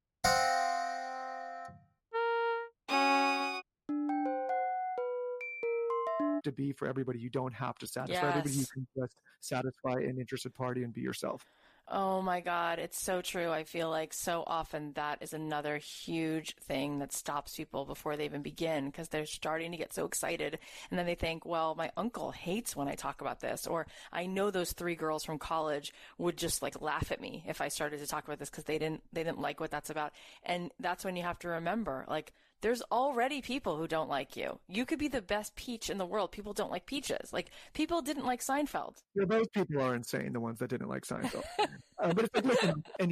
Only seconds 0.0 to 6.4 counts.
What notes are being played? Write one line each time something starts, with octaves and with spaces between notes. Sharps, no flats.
C4 D#5 F5 F#5
A#4
C#4 F#4 D#6
D4
G5
C5
F#5
B4
D7
A#4
C6
E5
D4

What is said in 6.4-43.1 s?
to be for everybody. You don't have to satisfy yes. everybody. You can just satisfy an interested party and be yourself. Oh my God, it's so true. I feel like so often that is another huge thing that stops people before they even begin because they're starting to get so excited. And then they think, well, my uncle hates when I talk about this. Or I know those three girls from college would just like laugh at me if I started to talk about this because they didn't, they didn't like what that's about. And that's when you have to remember, like, there's already people who don't like you. You could be the best peach in the world. People don't like peaches. Like people didn't like Seinfeld. Yeah, those people are insane. The ones that didn't like Seinfeld. uh, but like, listen, and